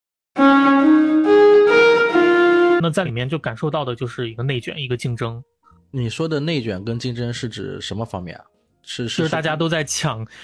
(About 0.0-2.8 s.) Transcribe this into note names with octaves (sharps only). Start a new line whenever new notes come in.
C#4
D#4
G#4
A#4
F4